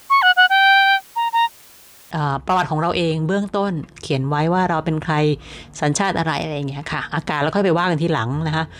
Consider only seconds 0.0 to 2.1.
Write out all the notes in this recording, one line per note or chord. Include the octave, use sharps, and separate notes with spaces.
C#6
F#5
F#5
G5
A#5
A#5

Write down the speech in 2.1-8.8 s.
ประวัติของเราเองเบื้องต้น เขียนไว้ว่าเราเป็นใครสัญชาติอะไรอะไรอย่างเงี้ยค่ะ อาการแล้วค่อยไปว่ากันทีหลังนะคะ